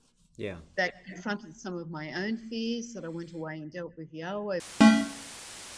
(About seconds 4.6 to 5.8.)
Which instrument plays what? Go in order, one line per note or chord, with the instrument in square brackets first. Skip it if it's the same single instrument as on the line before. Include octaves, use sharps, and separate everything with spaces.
[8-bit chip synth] A3 C#4 E5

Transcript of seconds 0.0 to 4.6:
Yeah. That confronted some of my own fears that I went away and dealt with Yahweh